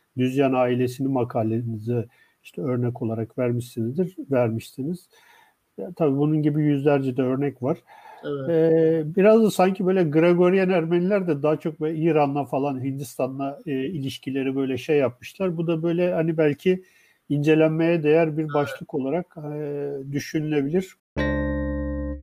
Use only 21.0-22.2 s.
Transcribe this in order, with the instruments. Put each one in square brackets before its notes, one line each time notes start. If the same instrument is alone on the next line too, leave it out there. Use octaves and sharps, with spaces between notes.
[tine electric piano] C#2 D4 C5 A#6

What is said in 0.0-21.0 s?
Düzyan ailesinin makalenizi işte örnek olarak vermişsinizdir, vermişsiniz. Ya, tabii bunun gibi yüzlerce de örnek var. Evet. Ee, biraz da sanki böyle Gregorian Ermeniler de daha çok böyle İran'la falan Hindistan'la e, ilişkileri böyle şey yapmışlar. Bu da böyle hani belki incelenmeye değer bir başlık evet. olarak e, düşünülebilir.